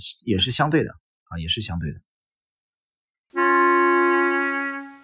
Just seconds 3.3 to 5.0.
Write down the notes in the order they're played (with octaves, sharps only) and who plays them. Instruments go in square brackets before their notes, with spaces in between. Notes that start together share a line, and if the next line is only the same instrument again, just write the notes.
[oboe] C#4 [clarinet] F4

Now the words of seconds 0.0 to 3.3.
也是相对的啊，也是相对的。